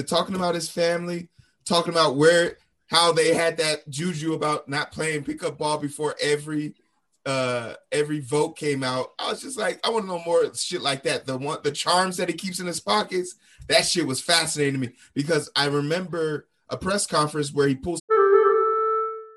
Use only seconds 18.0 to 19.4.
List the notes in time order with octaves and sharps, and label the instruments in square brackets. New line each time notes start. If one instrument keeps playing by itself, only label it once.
[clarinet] A4
G4
A4
G4
A4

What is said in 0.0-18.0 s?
talking about his family, talking about where how they had that juju about not playing pickup ball before every uh every vote came out. I was just like, I want to know more shit like that. The one the charms that he keeps in his pockets, that shit was fascinating to me because I remember a press conference where he pulled